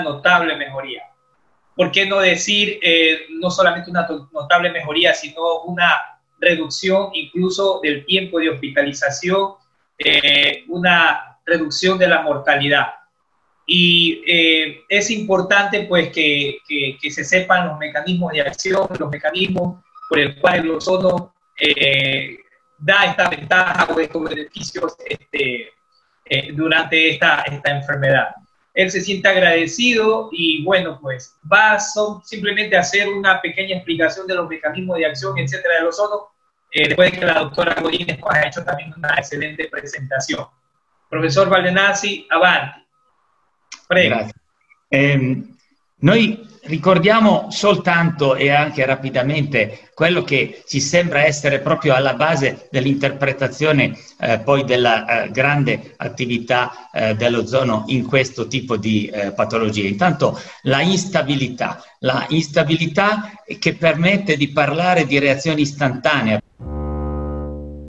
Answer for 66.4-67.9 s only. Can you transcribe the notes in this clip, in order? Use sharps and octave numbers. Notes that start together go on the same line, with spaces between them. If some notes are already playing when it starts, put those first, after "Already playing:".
D2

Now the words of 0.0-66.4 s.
notable mejoría. ¿Por qué no decir eh, no solamente una notable mejoría, sino una reducción incluso del tiempo de hospitalización, eh, una reducción de la mortalidad? Y eh, es importante pues que, que, se sepan los mecanismos de acción, los mecanismos por el cual el ozono da esta ventaja o estos beneficios este, durante esta, esta enfermedad él se siente agradecido y bueno, pues va simplemente a hacer una pequeña explicación de los mecanismos de acción, etcétera, del ozono, eh, después de que la doctora Godínez pues, ha hecho también una excelente presentación. Profesor Valdenazzi, avanti. Prego. Eh, noi Ricordiamo soltanto e anche rapidamente quello che ci sembra essere proprio alla base dell'interpretazione eh, poi della eh, grande attività eh, dell'ozono in questo tipo di eh, patologie. Intanto la instabilità, la instabilità che permette di parlare di reazione istantanea